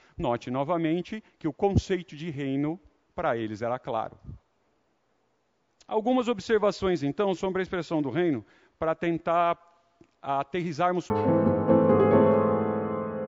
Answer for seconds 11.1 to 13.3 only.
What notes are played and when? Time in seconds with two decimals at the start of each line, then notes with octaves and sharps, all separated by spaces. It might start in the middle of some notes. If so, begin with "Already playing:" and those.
Already playing: G#2 A4
11.24 E3 A3 C4
11.46 G#2
11.68 E3 A3 C4
11.89 G#2 G#4
12.00 G#4
12.11 E3 A3 C4 C#5